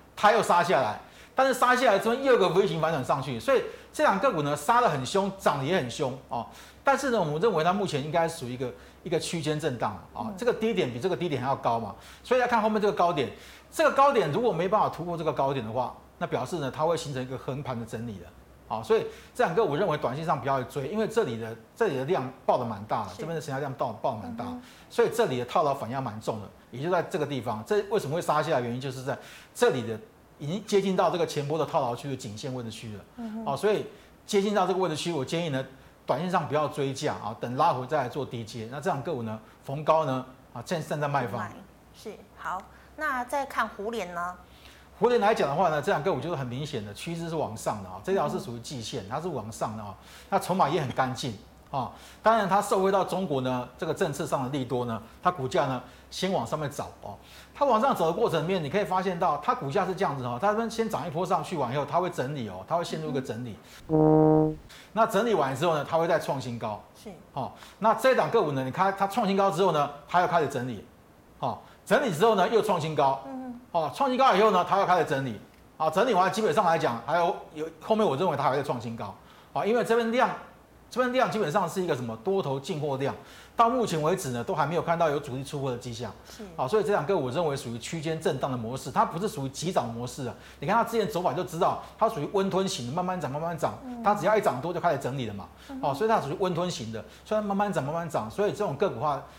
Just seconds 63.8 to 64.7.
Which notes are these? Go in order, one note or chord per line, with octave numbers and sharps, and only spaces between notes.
D#3